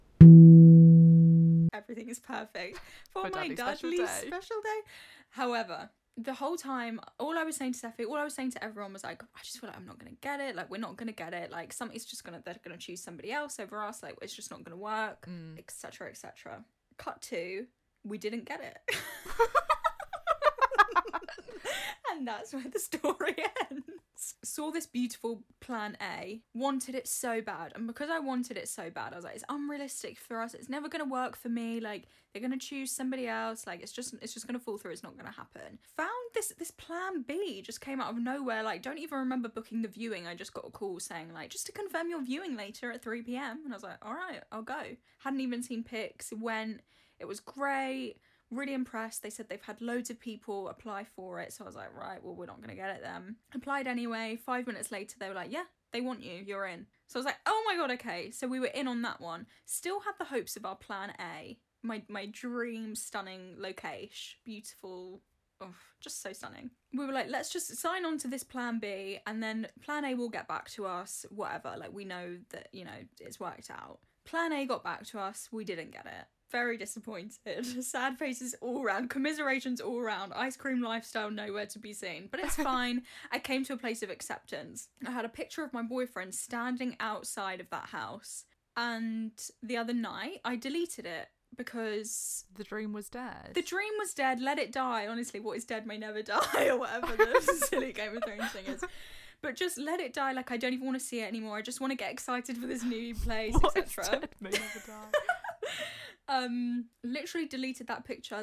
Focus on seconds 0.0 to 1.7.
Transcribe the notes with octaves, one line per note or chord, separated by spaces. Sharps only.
E3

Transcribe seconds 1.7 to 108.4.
Everything is perfect for For my Dudley's special day. special day. However, the whole time, all I was saying to Seffi, all I was saying to everyone was like, I just feel like I'm not gonna get it. Like we're not gonna get it. Like something's just gonna they're gonna choose somebody else over us. Like it's just not gonna work, mm. etc. etc. Cut to, we didn't get it. and that's where the story ends. Saw this beautiful plan A, wanted it so bad, and because I wanted it so bad, I was like, it's unrealistic for us. It's never gonna work for me. Like they're gonna choose somebody else. Like it's just it's just gonna fall through. It's not gonna happen. Found this this plan B just came out of nowhere. Like don't even remember booking the viewing. I just got a call saying like just to confirm your viewing later at three p.m. And I was like, all right, I'll go. Hadn't even seen pics. Went. It was great really impressed. They said they've had loads of people apply for it. So I was like, right, well, we're not going to get it then. Applied anyway. Five minutes later, they were like, yeah, they want you. You're in. So I was like, oh my God, okay. So we were in on that one. Still had the hopes of our plan A. my my dream stunning location, beautiful. Oh, just so stunning. We were like, let's just sign on to this plan B and then plan A will get back to us, whatever. Like, we know that, you know, it's worked out. Plan A got back to us, we didn't get it. Very disappointed. Sad faces all around, commiserations all around, ice cream lifestyle nowhere to be seen. But it's fine. I came to a place of acceptance. I had a picture of my boyfriend standing outside of that house. And the other night, I deleted it because The dream was dead. the dream was dead. Let it die. Honestly, what is dead may never die, or whatever the silly Game of Thrones thing is. But just let it die. Like I don't even want to see it anymore. I just want to get excited for this new place, What is etc. dead may never die. Um, literally deleted that picture.